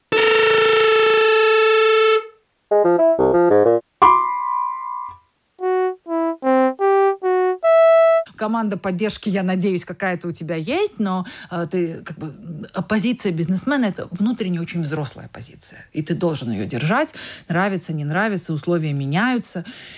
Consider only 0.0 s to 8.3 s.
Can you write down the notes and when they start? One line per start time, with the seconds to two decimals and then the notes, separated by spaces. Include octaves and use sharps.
0.13 A4 A#4
2.71 G#3
2.84 F3
2.98 E4
3.18 C2
3.33 F3
3.50 G#2
3.65 A#2
4.02 B5 C6 D6
5.61 F#4
6.08 E4
6.44 C4
6.80 G4
7.23 F#4
7.65 E5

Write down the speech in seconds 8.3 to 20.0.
Команда поддержки, я надеюсь, какая-то у тебя есть, но э, ты как бы позиция бизнесмена это внутренне очень взрослая позиция. И ты должен ее держать. Нравится, не нравится, условия меняются.